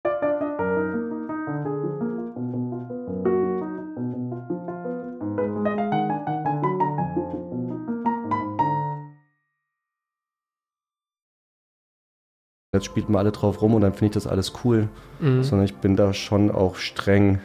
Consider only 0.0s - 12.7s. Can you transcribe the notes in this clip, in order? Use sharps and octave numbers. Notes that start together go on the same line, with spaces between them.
F4 D5
D4 D5
D4 D#5
F#2 A#4
D#4
A#3
D#4
D#4
D3
D3 G#4
F3
A#3
F4
B2
B2
F4
B3
F#2
A#3 F#4
F#3
D#4
D#4
B2
B2
F4
F3
F4
B3
B3
G#2
G#3 B4
G#3
D#5
G#3 F5
D#3 F#5
D4 G#5
D#3 F#5
D3 G#5
F#3 B5
D3 A#5
F2 G#5
F3
F3
B2
D#4
A#3
A#3 A#5
G#2
B5
G#2
D3 A#5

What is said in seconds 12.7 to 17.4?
jetzt spielt mal alle drauf rum und dann finde ich das alles cool. Mhm. Sondern ich bin da schon auch streng.